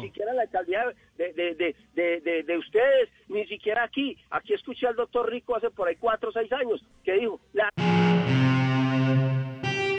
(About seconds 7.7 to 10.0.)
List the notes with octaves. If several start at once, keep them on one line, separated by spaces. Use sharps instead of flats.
F3 G#4
C3
G4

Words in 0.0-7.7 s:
ni siquiera en la alcaldía de, de, de, de, de- de ustedes, ni siquiera aquí. Aquí escuché al doctor Rico hace por ahí cuatro o seis años que dijo, la